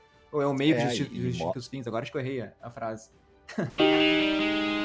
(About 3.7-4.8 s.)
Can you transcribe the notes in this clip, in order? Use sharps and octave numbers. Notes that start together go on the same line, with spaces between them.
D#3 D#4 G4
E3
G3
G#3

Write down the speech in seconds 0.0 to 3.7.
Ou é o meio que é, justifica, justifica os fins? Agora acho que eu errei a, a frase.